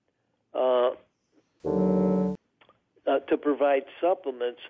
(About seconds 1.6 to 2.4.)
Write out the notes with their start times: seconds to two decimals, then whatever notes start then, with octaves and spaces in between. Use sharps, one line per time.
1.64 D#2 D3 F#3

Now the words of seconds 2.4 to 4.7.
uh, to provide supplements